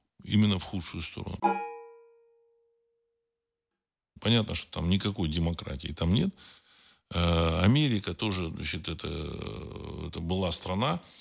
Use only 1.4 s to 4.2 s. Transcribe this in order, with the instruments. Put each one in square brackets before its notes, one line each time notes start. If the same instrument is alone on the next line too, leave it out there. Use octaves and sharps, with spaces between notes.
[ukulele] A#4 G#5 B5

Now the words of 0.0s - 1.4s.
Именно в худшую сторону.